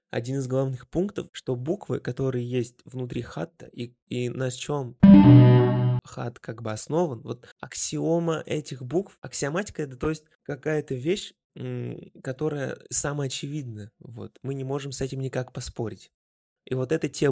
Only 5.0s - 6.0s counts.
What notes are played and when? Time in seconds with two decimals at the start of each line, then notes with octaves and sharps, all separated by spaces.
5.03 G3
5.14 D4
5.24 B2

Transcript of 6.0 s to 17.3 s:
хат как бы основан, вот аксиома этих букв, аксиоматика это то есть какая-то вещь, которая самая очевидна, вот, мы не можем с этим никак поспорить. И вот это те